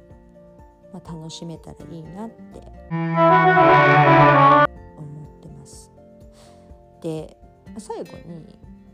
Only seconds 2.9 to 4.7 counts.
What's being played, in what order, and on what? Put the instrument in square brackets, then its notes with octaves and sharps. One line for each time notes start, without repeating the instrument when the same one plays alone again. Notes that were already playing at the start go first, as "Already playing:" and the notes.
Already playing: [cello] E3
[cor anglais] E4
F#4
F#4
[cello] D3 [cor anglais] E4
[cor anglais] F#4
E4
D4
C#4
D4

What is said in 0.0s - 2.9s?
まあ、楽しめたらいいなって